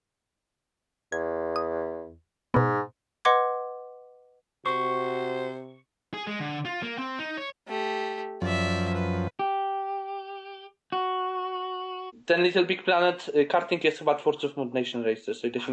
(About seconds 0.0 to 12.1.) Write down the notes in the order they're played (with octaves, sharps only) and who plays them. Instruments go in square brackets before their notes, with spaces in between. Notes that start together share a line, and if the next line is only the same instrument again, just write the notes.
[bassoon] E2 [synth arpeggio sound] G#6
[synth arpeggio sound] D#6
[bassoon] G#2 [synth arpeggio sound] B2 B3
[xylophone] B4 D#5 F#5 C6 D6 G#6
[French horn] C3 [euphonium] F#4 [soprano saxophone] C5 [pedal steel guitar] C#6
[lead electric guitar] G#4
G#3
D3
F4
A#3
C4
D#4
C#5
[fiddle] A3 G4
[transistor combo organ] F#2 F3 [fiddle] D5 E5
[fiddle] B4
[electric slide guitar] G4
F#4